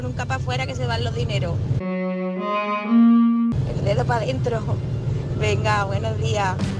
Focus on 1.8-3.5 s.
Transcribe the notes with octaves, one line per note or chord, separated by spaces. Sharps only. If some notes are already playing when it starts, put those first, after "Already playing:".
Already playing: F#3
G#3
A#3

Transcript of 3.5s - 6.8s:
El dedo para adentro. Venga, buenos días.